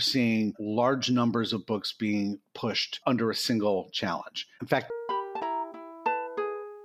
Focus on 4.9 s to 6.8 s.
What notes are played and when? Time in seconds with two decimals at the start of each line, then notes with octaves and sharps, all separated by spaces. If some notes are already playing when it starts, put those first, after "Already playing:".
Already playing: A#4
5.09 G4 B5
5.35 A5
5.41 E4 A#5
5.74 E4
6.06 B4 A5
6.37 G#4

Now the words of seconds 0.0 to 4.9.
seeing large numbers of books being pushed under a single challenge. In fact,